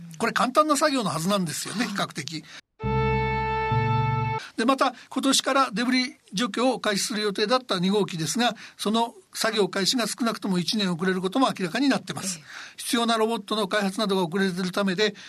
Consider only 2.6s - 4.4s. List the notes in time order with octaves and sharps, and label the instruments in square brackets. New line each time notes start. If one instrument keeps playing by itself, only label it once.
[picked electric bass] C2 G#3 [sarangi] A4
[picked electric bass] C#2 A#2